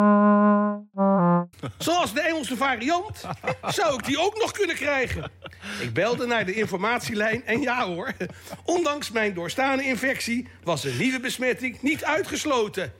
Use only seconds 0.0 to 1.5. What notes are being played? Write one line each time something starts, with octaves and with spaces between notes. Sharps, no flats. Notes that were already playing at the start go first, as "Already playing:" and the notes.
Already playing: G#3
G3
F3